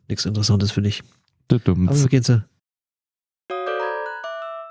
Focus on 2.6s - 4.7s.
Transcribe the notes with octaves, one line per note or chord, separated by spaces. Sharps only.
F#4 C#5 F5 D#6
A4 C5 D5 D6 G6
A#5 B5 G#6
F#6
E5 D6
E6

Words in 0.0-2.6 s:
Nichts Interessantes für dich. Du Aber Dummts. wir gehen sie